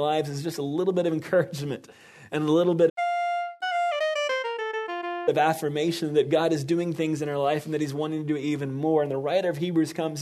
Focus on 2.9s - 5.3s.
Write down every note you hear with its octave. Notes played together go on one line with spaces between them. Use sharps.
F5
F#5
F5
D5
D#5
D5
C5
A#4
A4
A4
F4
F4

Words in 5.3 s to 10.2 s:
of affirmation that God is doing things in our life and that He's wanting to do even more. And the writer of Hebrews comes